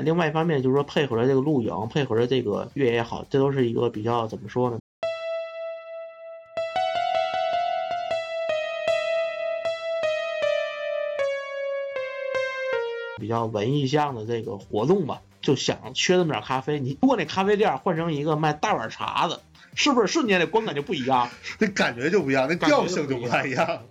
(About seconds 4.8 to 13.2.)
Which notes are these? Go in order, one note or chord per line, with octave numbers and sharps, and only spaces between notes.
E5
E5
F#5
F5
E5
F#5
F5
F5
E5
D#5
E5
E5
D#5
D5
C#5
C5
C5
A#4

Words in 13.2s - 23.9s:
比较文艺向的这个活动吧。就想缺那么点咖啡，你如果那咖啡店换成一个卖大碗茶的，是不是瞬间那观感就不一样？那感觉就不一样，那调性就不太一样。